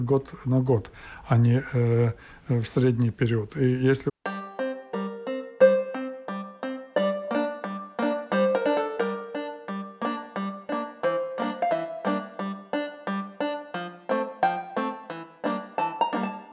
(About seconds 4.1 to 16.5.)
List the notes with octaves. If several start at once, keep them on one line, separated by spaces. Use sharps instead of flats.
G3 G4
C4
G3 A#4
C4
G3 C5
C4
G3
C4
G3 D5
A#3 D4
G3
A#3 D4
G3 C5
A#4
D4
A4
G3 A#4
D4
G3
A#3 D4
G3
A#3 D4
E3 C5
G3 A#3 D4
F5
E3 E5
G3 A#3 D4
G3
D4
G3
D4
F3
A3 C4
F3 G5
A3 C4
E3
G3 A#3 D4
E3 A5
A#5
G3 A#3 D4
A5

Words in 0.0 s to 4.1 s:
год на год, а не в средний период. И если